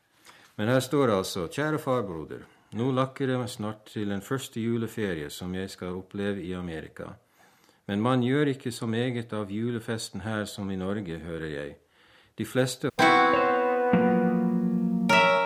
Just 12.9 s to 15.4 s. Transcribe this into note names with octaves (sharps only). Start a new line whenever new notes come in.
B3 C4 E4 F#4
C5 C#5
F3 F#3 A#3
C#4 A#4 E5